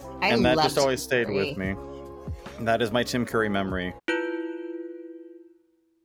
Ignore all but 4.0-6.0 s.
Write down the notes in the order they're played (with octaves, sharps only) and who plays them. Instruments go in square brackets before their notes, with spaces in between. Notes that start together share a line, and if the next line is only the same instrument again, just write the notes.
[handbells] E4 F4 B4 G6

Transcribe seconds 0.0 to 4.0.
I and that just always stayed Curry. with me. That is my Tim Curry memory.